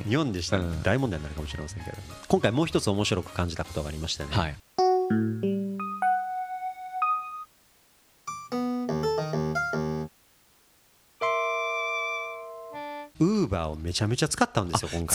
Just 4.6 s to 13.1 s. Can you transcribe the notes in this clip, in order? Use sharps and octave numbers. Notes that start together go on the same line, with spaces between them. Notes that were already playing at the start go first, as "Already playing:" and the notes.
F#4
A2
G3
D#6
F#5
D#6
D6
B3
D#2
A4
D#3
D#2
F5
D#2
A#4 E5 C6 D6
D4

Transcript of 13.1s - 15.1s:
ウーバーをめちゃめちゃ使ったんですよ今回。